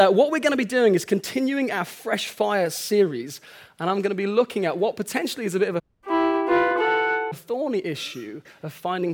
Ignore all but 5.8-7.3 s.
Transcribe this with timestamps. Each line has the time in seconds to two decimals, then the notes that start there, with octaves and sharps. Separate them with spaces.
6.05 E4 G4
6.48 F4 B4
6.78 A4 F#5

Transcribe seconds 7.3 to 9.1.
thorny issue of finding